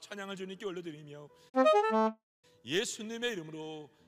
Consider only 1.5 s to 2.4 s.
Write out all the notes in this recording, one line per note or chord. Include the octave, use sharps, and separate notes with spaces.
C4
D#5
G#4
A4
A3